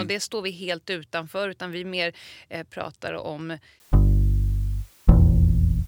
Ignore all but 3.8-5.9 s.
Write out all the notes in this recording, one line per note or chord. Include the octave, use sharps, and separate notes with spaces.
G1
F1 A#1 E2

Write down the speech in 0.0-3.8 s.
Och det står vi helt utanför, utan vi mer eh, pratar om